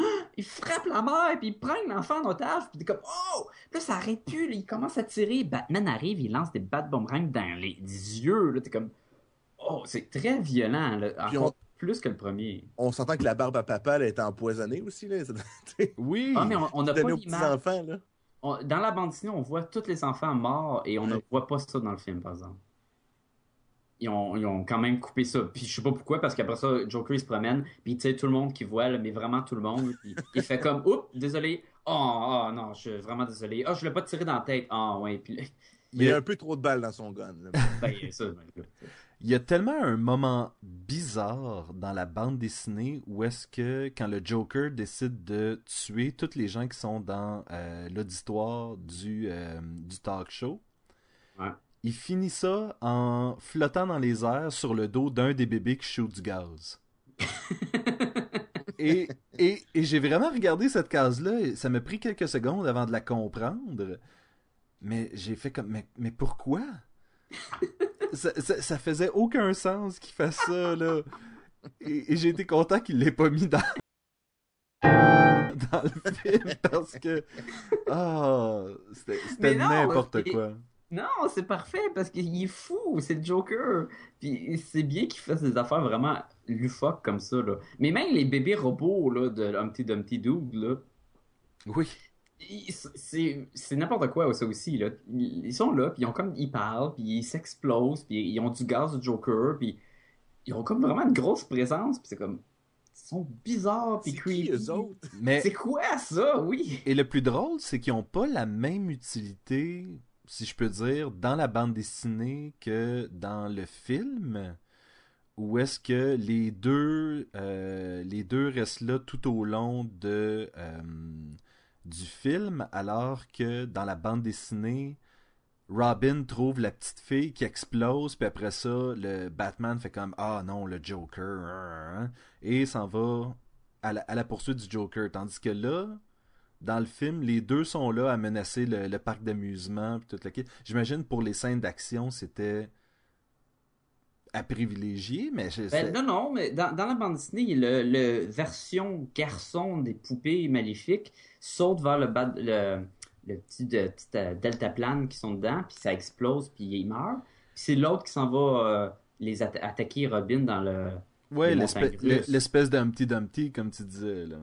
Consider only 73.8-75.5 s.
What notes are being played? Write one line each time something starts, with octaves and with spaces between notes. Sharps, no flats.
D#2 A#2 D3 E3 G5 A#6